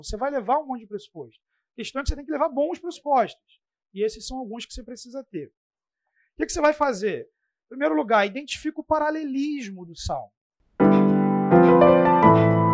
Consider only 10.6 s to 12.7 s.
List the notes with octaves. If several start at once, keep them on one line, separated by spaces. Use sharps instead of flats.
D3 G3 B3 E4 B4
F3 C4 F4 B4
B4
D5
C5
A5
A2 E3 A3 B5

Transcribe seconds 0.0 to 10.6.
Você vai levar um monte de pressupostos questão é que você tem que levar bons pressupostos. E esses são alguns que você precisa ter. O que, que você vai fazer? Em primeiro lugar, identifica o paralelismo do salmo.